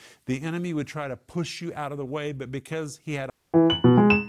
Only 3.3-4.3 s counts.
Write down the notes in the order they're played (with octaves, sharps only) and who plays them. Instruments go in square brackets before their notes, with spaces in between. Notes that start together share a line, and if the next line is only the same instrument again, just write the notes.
[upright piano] E3
F#7
B2
G#3
E7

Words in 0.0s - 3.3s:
The enemy would try to push you out of the way, but because he had